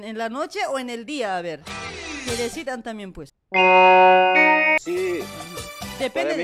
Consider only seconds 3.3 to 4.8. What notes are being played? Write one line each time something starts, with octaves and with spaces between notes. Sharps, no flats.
F#3 C7 D#7 F7
D#4 A#6 C#7 D#7